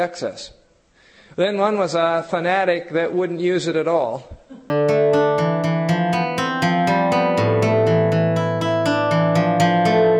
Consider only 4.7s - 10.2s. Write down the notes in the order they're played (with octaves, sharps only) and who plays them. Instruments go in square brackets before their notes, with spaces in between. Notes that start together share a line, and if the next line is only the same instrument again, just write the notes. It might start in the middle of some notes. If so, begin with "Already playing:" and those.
Already playing: [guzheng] D3 D4
A3
D4
E3
E3
F3
B3
C4
F3
G3
B3
A2
A3
E3
E3
E4
E4
D4
E3
F3
F3
A3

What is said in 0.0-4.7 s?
excess. Then one was a fanatic that wouldn't use it at all.